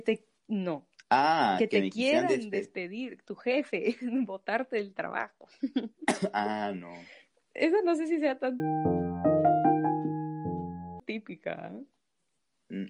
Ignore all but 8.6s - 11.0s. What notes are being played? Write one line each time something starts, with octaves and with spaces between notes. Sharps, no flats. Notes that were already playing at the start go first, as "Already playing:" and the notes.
Already playing: D#3 G5
F2
D#3 D#5
F5
D#3 G5
G#5
D#3
F2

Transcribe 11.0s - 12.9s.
típica. ¿eh? Mm,